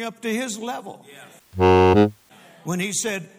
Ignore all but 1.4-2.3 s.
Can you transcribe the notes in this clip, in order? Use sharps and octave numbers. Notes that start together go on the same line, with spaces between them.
F#2
G#2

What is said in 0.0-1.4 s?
up to his level.